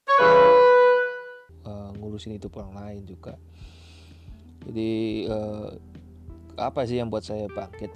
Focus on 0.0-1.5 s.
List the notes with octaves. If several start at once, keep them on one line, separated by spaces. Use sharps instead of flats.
C#5
C#3 E3 G3 B4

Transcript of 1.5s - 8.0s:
uh, ngurusin itu orang lain juga. Jadi uh, apa sih yang buat saya bangkit?